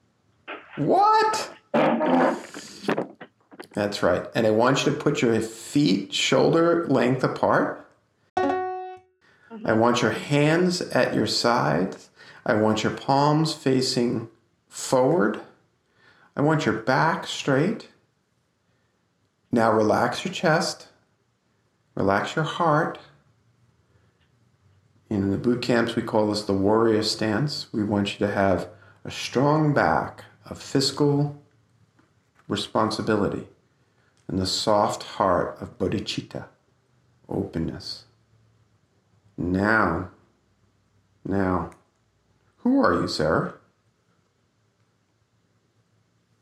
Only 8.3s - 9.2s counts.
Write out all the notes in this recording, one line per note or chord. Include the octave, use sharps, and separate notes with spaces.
F#4
C#4
F#4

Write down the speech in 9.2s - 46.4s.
I want your hands at your sides. I want your palms facing forward. I want your back straight. Now relax your chest, relax your heart. In the boot camps, we call this the warrior stance. We want you to have a strong back of fiscal responsibility and the soft heart of bodhicitta, openness. Now, now, who are you, Sarah?